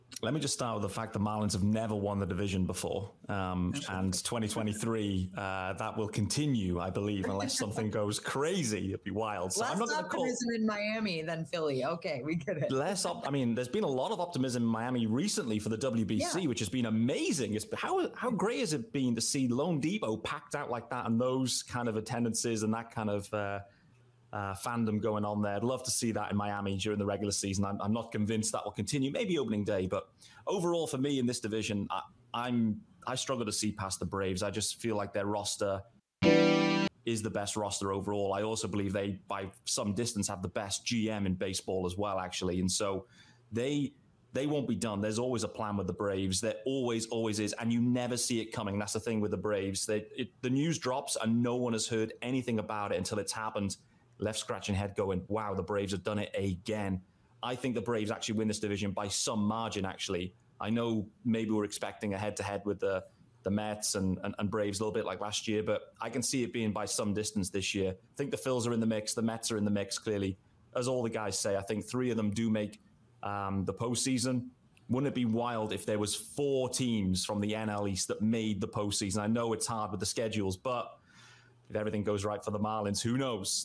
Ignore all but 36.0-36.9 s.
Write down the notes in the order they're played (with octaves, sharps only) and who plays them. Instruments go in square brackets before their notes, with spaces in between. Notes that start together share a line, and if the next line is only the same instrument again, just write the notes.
[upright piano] E3 B3 D4 [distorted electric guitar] G3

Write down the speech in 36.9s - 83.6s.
is the best roster overall. I also believe they, by some distance, have the best GM in baseball as well, actually. And so they they won't be done. There's always a plan with the Braves. There always, always is, and you never see it coming. That's the thing with the Braves. They, it, the news drops, and no one has heard anything about it until it's happened left scratching head going, wow, the Braves have done it again. I think the Braves actually win this division by some margin, actually. I know maybe we're expecting a head to head with the, the Mets and, and, and, Braves a little bit like last year, but I can see it being by some distance this year. I think the Phils are in the mix, the Mets are in the mix, clearly. As all the guys say, I think three of them do make um, the postseason. Wouldn't it be wild if there was four teams from the NL East that made the postseason? I know it's hard with the schedules, but if everything goes right for the Marlins, who knows?